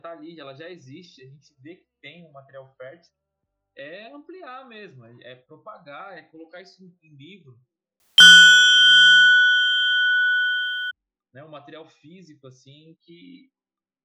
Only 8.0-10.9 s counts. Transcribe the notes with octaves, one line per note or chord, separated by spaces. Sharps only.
F#6 G7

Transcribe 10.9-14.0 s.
né? Um material físico, assim, que